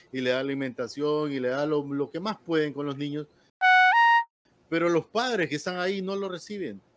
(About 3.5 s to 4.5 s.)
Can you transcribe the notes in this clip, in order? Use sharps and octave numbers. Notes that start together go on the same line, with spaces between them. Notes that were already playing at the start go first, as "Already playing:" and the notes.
F#5
A#5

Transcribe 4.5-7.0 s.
pero los padres que están ahí no lo reciben.